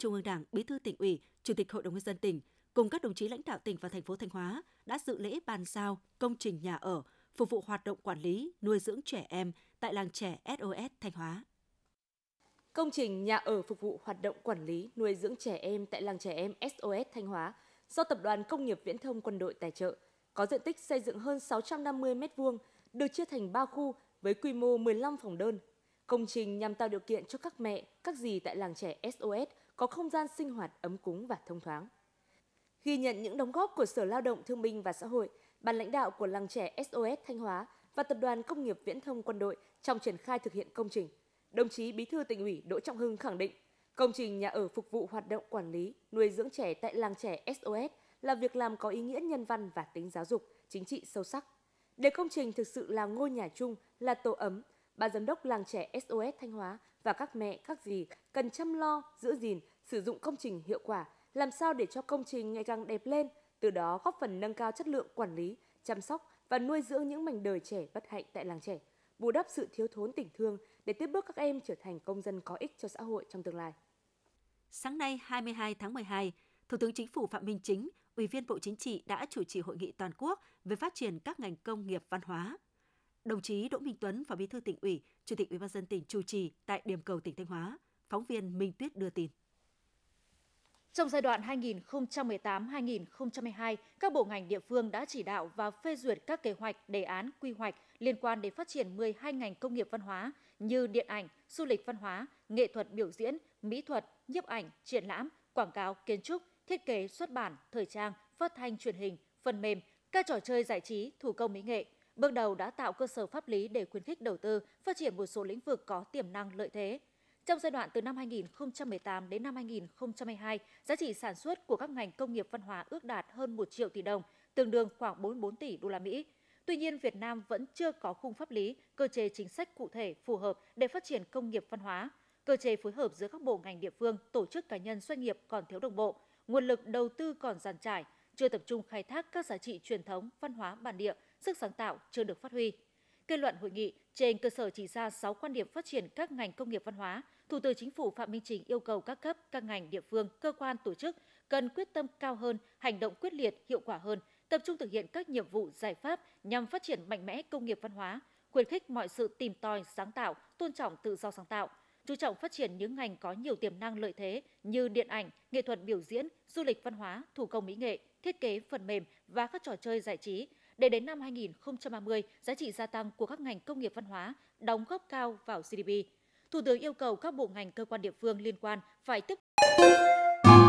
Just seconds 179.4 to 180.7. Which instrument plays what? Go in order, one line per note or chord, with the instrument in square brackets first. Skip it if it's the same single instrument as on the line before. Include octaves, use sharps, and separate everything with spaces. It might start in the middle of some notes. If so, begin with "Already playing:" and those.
[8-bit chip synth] D5 G#5
[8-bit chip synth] F4 C5 [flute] F5
[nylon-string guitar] A2 F4 G#5 [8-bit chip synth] B3 [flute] D6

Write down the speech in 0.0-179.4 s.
Trung ương Đảng, Bí thư tỉnh ủy, Chủ tịch Hội đồng nhân dân tỉnh cùng các đồng chí lãnh đạo tỉnh và thành phố Thanh Hóa đã dự lễ bàn giao công trình nhà ở phục vụ hoạt động quản lý, nuôi dưỡng trẻ em tại làng trẻ SOS Thanh Hóa. Công trình nhà ở phục vụ hoạt động quản lý nuôi dưỡng trẻ em tại làng trẻ em SOS Thanh Hóa do Tập đoàn Công nghiệp Viễn thông Quân đội tài trợ, có diện tích xây dựng hơn 650 m2, được chia thành 3 khu với quy mô 15 phòng đơn. Công trình nhằm tạo điều kiện cho các mẹ, các dì tại làng trẻ SOS có không gian sinh hoạt ấm cúng và thông thoáng. Ghi nhận những đóng góp của Sở Lao động Thương binh và Xã hội, ban lãnh đạo của làng trẻ SOS Thanh Hóa và Tập đoàn Công nghiệp Viễn thông Quân đội trong triển khai thực hiện công trình đồng chí Bí thư tỉnh ủy Đỗ Trọng Hưng khẳng định, công trình nhà ở phục vụ hoạt động quản lý, nuôi dưỡng trẻ tại làng trẻ SOS là việc làm có ý nghĩa nhân văn và tính giáo dục, chính trị sâu sắc. Để công trình thực sự là ngôi nhà chung, là tổ ấm, ban giám đốc làng trẻ SOS Thanh Hóa và các mẹ, các dì cần chăm lo, giữ gìn, sử dụng công trình hiệu quả, làm sao để cho công trình ngày càng đẹp lên, từ đó góp phần nâng cao chất lượng quản lý, chăm sóc và nuôi dưỡng những mảnh đời trẻ bất hạnh tại làng trẻ, bù đắp sự thiếu thốn tình thương để tiếp bước các em trở thành công dân có ích cho xã hội trong tương lai. Sáng nay 22 tháng 12, Thủ tướng Chính phủ Phạm Minh Chính, Ủy viên Bộ Chính trị đã chủ trì hội nghị toàn quốc về phát triển các ngành công nghiệp văn hóa. Đồng chí Đỗ Minh Tuấn, Phó Bí thư tỉnh ủy, Chủ tịch Ủy ban dân tỉnh chủ trì tại điểm cầu tỉnh Thanh Hóa. Phóng viên Minh Tuyết đưa tin. Trong giai đoạn 2018-2022, các bộ ngành địa phương đã chỉ đạo và phê duyệt các kế hoạch, đề án, quy hoạch liên quan đến phát triển 12 ngành công nghiệp văn hóa như điện ảnh, du lịch văn hóa, nghệ thuật biểu diễn, mỹ thuật, nhiếp ảnh, triển lãm, quảng cáo, kiến trúc, thiết kế, xuất bản, thời trang, phát thanh truyền hình, phần mềm, các trò chơi giải trí, thủ công mỹ nghệ. Bước đầu đã tạo cơ sở pháp lý để khuyến khích đầu tư, phát triển một số lĩnh vực có tiềm năng lợi thế. Trong giai đoạn từ năm 2018 đến năm 2022, giá trị sản xuất của các ngành công nghiệp văn hóa ước đạt hơn 1 triệu tỷ đồng, tương đương khoảng 44 tỷ đô la Mỹ. Tuy nhiên, Việt Nam vẫn chưa có khung pháp lý, cơ chế chính sách cụ thể phù hợp để phát triển công nghiệp văn hóa. Cơ chế phối hợp giữa các bộ ngành địa phương, tổ chức cá nhân doanh nghiệp còn thiếu đồng bộ, nguồn lực đầu tư còn giàn trải, chưa tập trung khai thác các giá trị truyền thống, văn hóa bản địa, sức sáng tạo chưa được phát huy. Kết luận hội nghị, trên cơ sở chỉ ra 6 quan điểm phát triển các ngành công nghiệp văn hóa, Thủ tướng Chính phủ Phạm Minh Chính yêu cầu các cấp, các ngành địa phương, cơ quan tổ chức cần quyết tâm cao hơn, hành động quyết liệt, hiệu quả hơn, tập trung thực hiện các nhiệm vụ giải pháp nhằm phát triển mạnh mẽ công nghiệp văn hóa, khuyến khích mọi sự tìm tòi, sáng tạo, tôn trọng tự do sáng tạo, chú trọng phát triển những ngành có nhiều tiềm năng lợi thế như điện ảnh, nghệ thuật biểu diễn, du lịch văn hóa, thủ công mỹ nghệ, thiết kế phần mềm và các trò chơi giải trí, để đến năm 2030, giá trị gia tăng của các ngành công nghiệp văn hóa đóng góp cao vào GDP. Thủ tướng yêu cầu các bộ ngành cơ quan địa phương liên quan phải tiếp